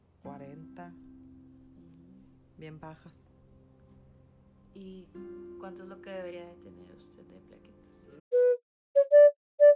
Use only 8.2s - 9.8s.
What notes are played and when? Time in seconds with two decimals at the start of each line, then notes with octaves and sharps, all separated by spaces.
8.32 B4
8.95 C#5
9.11 D5
9.60 D5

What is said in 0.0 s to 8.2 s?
40 Mm. bien bajas. ¿Y cuánto es lo que debería de tener usted de plaquetas?